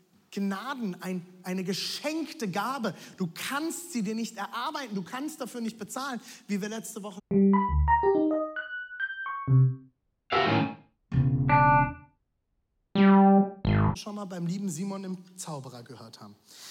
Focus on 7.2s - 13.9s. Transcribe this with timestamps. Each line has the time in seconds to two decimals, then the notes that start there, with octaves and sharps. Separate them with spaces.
7.31 G3
7.53 B5
7.69 D2
7.88 A#5
8.03 G4
8.15 D#4
8.31 D#5
8.56 F#6
9.00 G6
9.26 C#6
9.48 C3
10.32 F#4 G4 B4 E5 F5
10.46 A2 D#3 C#4
11.12 E1 C#3
11.49 D4
12.95 G3
13.65 G#1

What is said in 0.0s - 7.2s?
Gnaden, ein, eine geschenkte Gabe. Du kannst sie dir nicht erarbeiten, du kannst dafür nicht bezahlen, wie wir letzte Woche